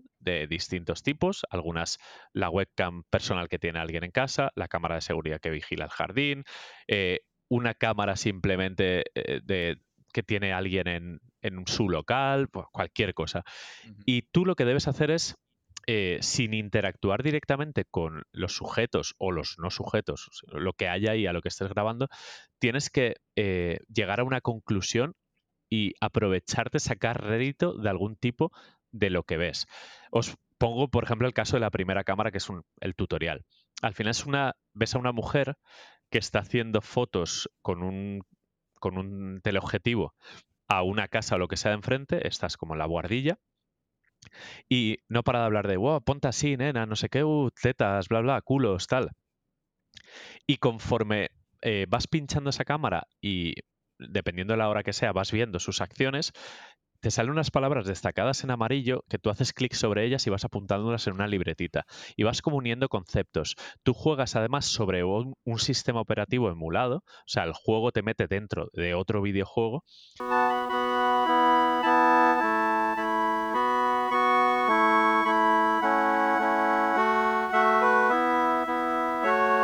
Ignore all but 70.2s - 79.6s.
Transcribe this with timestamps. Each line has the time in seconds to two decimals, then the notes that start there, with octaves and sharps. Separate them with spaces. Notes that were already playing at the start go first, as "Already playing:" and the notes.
Already playing: B3 F#4
70.31 A5
70.50 B5
70.69 B3 F#4 B5
71.25 B3 E4
71.83 B3 E4 A5
72.40 A3 E4
72.97 A3 E4 B5
73.54 B3 F#4 B5
74.11 B3 F#4 C#6
74.67 A3 E4
75.25 A3 E4 B5
75.82 A3 C#4 E4 F#5
76.39 A3 C#4 E4
76.96 A3 F#4
77.53 A3 F#4 E5
77.82 B4
78.09 B3 E4 E5
78.67 B3 E4
79.23 A3 F#4 C#5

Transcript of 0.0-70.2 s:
de distintos tipos, algunas la webcam personal que tiene alguien en casa, la cámara de seguridad que vigila el jardín, eh, una cámara simplemente eh, de, que tiene alguien en, en su local, pues cualquier cosa. Y tú lo que debes hacer es, eh, sin interactuar directamente con los sujetos o los no sujetos, lo que haya y a lo que estés grabando, tienes que eh, llegar a una conclusión y aprovecharte, sacar rédito de algún tipo de lo que ves. Os pongo, por ejemplo, el caso de la primera cámara, que es el tutorial. Al final es una, ves a una mujer que está haciendo fotos con un, con un teleobjetivo a una casa o lo que sea de enfrente, estás como en la guardilla, y no para de hablar de, wow, ponte así, nena, no sé qué, uh, tetas, bla, bla, culos, tal. Y conforme eh, vas pinchando esa cámara y dependiendo de la hora que sea, vas viendo sus acciones, te salen unas palabras destacadas en amarillo que tú haces clic sobre ellas y vas apuntándolas en una libretita y vas como uniendo conceptos. Tú juegas además sobre un, sistema operativo emulado, o sea, el juego te mete dentro de otro videojuego